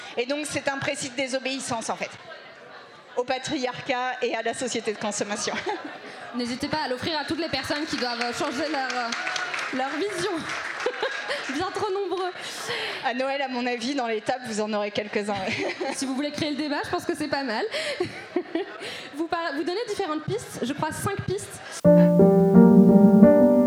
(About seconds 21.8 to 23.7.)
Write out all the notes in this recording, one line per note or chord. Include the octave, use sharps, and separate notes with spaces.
F3 D4
G3
F#3 A#3
G3
G3 G#3
A3
A#3 D4
B3